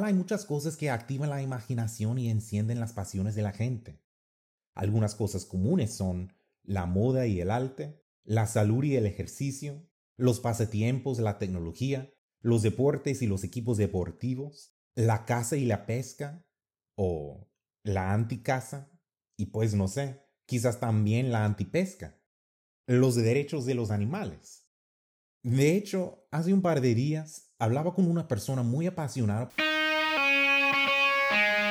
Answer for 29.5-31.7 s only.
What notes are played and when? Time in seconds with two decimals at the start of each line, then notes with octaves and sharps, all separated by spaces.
29.59 D#4
30.17 C#4
30.73 C#4
30.88 C#4
31.31 G#3